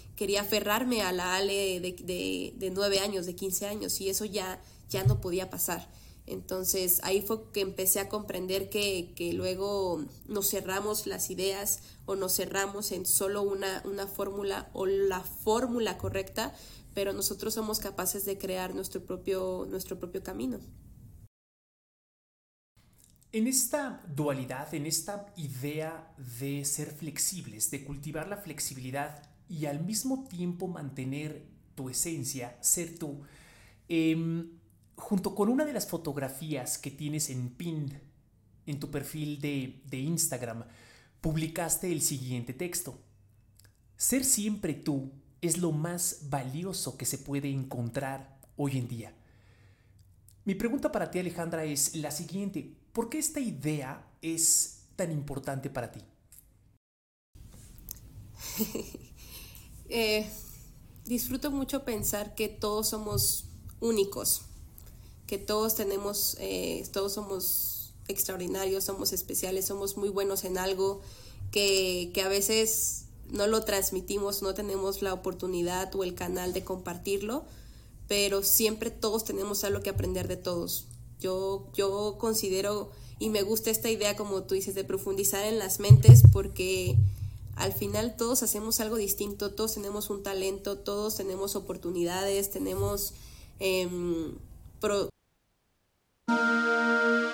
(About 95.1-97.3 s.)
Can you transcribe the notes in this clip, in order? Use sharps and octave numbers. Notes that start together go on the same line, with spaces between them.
A#3 D#4 A#4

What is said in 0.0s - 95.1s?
quería aferrarme a la Ale de, de, de 9 años, de 15 años y eso ya, ya no podía pasar. Entonces ahí fue que empecé a comprender que, luego nos cerramos las ideas o nos cerramos en solo una, una fórmula o la fórmula correcta, pero nosotros somos capaces de crear nuestro propio, nuestro propio camino. En esta dualidad, en esta idea de ser flexibles, de cultivar la flexibilidad y al mismo tiempo mantener tu esencia, ser tú, eh, junto con una de las fotografías que tienes en pin en tu perfil de, de Instagram, publicaste el siguiente texto. Ser siempre tú es lo más valioso que se puede encontrar hoy en día. Mi pregunta para ti, Alejandra, es la siguiente. ¿Por qué esta idea es tan importante para ti? Eh, disfruto mucho pensar que todos somos únicos que todos tenemos, eh, todos somos extraordinarios, somos especiales, somos muy buenos en algo que, que a veces no lo transmitimos, no tenemos la oportunidad o el canal de compartirlo, pero siempre todos tenemos algo que aprender de todos. Yo, yo considero y me gusta esta idea, como tú dices, de profundizar en las mentes porque al final todos hacemos algo distinto, todos tenemos un talento, todos tenemos oportunidades, tenemos em,